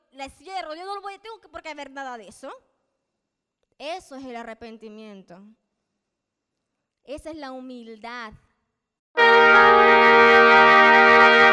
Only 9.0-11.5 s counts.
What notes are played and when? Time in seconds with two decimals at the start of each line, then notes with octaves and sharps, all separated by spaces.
9.18 A#3 D#4 G4 A#4
9.52 G#4
9.85 A#4
11.20 A#4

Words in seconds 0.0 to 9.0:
le cierro, yo no lo voy, tengo que porque ver nada de eso. Eso es el arrepentimiento. Esa es la humildad.